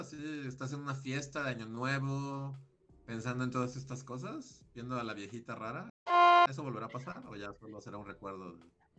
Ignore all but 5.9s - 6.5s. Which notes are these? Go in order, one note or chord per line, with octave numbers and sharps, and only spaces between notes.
F4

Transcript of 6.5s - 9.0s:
¿Eso volverá a pasar o ya solo será un recuerdo?